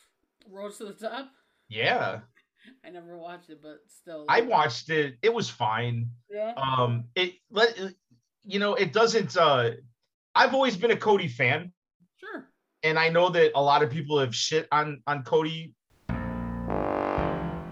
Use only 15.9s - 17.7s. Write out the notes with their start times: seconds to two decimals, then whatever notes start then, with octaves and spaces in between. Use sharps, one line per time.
16.09 A#1 F2
16.68 G1
17.17 C#2 E3 F3